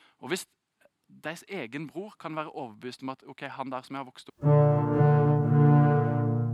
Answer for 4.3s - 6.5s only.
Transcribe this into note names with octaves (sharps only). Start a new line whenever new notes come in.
A#2 D3
D3
A#2 D3